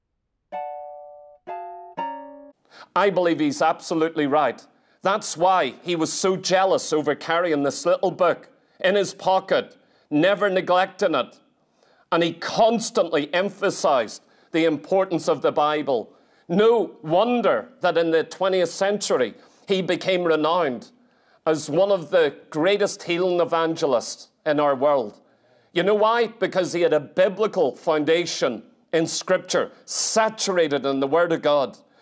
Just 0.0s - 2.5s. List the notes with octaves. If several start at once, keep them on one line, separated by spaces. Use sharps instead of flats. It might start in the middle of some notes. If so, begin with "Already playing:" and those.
D5 F#5 A5
F#4 G#4 F5 A5
C#4 D5 A#5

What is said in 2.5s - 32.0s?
I believe he's absolutely right. That's why he was so jealous over carrying this little book in his pocket, never neglecting it. And he constantly emphasized the importance of the Bible. No wonder that in the 20th century he became renowned as one of the greatest healing evangelists in our world. You know why? Because he had a biblical foundation in Scripture, saturated in the Word of God,